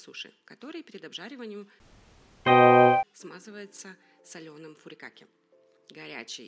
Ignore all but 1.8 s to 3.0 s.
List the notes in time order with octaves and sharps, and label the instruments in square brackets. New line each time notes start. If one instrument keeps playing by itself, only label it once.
[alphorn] B2 [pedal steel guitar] C5 D#5 [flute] G5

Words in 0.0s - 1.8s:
суши, который перед обжариванием